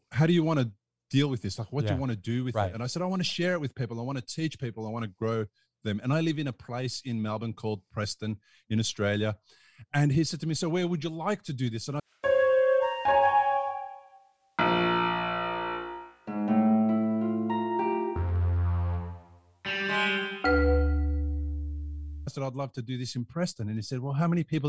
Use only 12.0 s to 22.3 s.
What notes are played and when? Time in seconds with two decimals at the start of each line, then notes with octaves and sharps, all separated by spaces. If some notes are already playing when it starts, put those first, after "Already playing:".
12.24 C5 C#5
12.81 A#5
13.05 C#5 G#5
13.22 G5
14.59 A#1
16.27 G#2
16.48 A2
16.89 E4
17.21 F4
17.49 A#5
17.79 G4
18.16 F2
19.66 G3
19.89 G#3
20.44 D2 B4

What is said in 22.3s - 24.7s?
said, "I'd love to do this in Preston." And he said, "Well, how many people